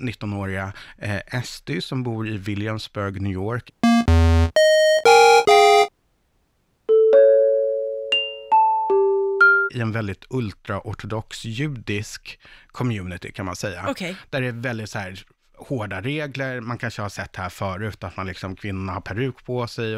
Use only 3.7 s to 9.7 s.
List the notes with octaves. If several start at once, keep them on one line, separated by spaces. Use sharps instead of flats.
A#3
E2
D#5
A#4 G5 G#5
G#4 F5 G5
A4
C#5
F7
A5
G4
F6